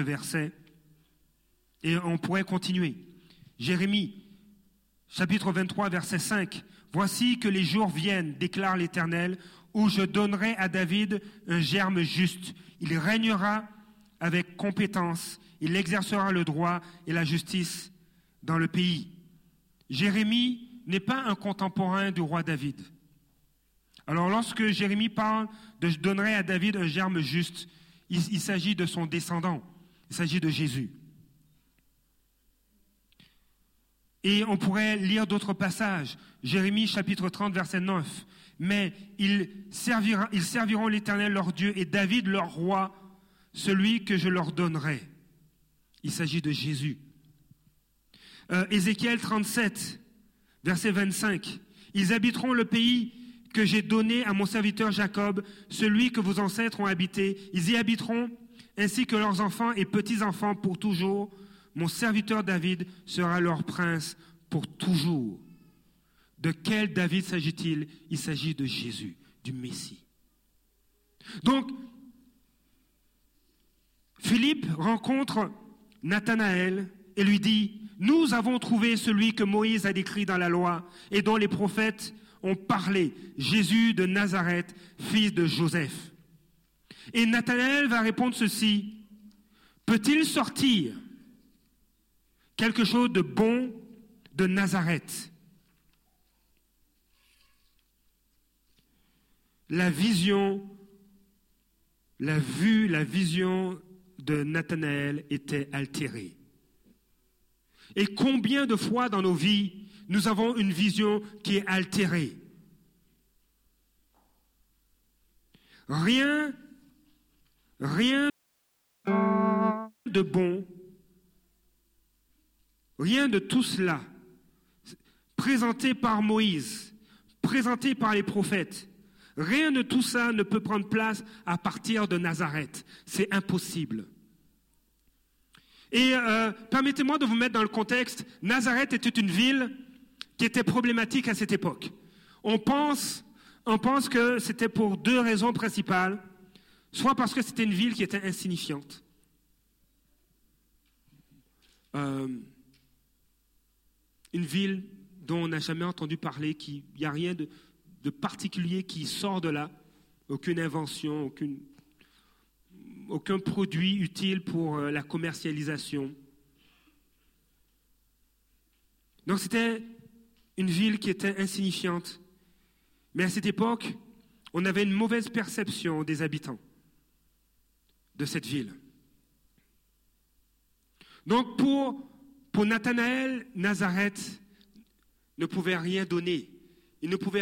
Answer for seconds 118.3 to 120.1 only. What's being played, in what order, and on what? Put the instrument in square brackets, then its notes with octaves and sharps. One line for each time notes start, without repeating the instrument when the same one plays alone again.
[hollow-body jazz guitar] G3 [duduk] A3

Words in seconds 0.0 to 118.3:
verset, et on pourrait continuer. Jérémie, chapitre 23, verset 5. Voici que les jours viennent, déclare l'Éternel, où je donnerai à David un germe juste. Il régnera avec compétence il exercera le droit et la justice dans le pays. Jérémie n'est pas un contemporain du roi David. Alors lorsque Jérémie parle de je donnerai à David un germe juste, il, s'agit de son descendant, il s'agit de Jésus. Et on pourrait lire d'autres passages. Jérémie chapitre 30 verset 9. Mais ils serviront l'Éternel leur Dieu et David leur roi, celui que je leur donnerai. Il s'agit de Jésus. Euh, Ézéchiel 37, verset 25. Ils habiteront le pays que j'ai donné à mon serviteur Jacob, celui que vos ancêtres ont habité. Ils y habiteront, ainsi que leurs enfants et petits-enfants pour toujours. Mon serviteur David sera leur prince pour toujours. De quel David s'agit-il? Il s'agit de Jésus, du Messie. Donc, Philippe rencontre Nathanaël et lui dit, nous avons trouvé celui que Moïse a décrit dans la loi et dont les prophètes ont parlé, Jésus de Nazareth, fils de Joseph. Et Nathanaël va répondre ceci, peut-il sortir quelque chose de bon de Nazareth? La vision, la vue, la vision de Nathanaël était altéré. Et combien de fois dans nos vies nous avons une vision qui est altérée Rien, rien